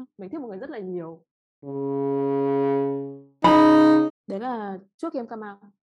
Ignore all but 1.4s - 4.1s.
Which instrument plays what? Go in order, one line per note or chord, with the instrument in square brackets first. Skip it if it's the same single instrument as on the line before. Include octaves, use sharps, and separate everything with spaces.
[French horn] C#3
[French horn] C#3 [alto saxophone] D#4 [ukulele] B5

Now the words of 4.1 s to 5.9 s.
Đấy là trước khi em come out.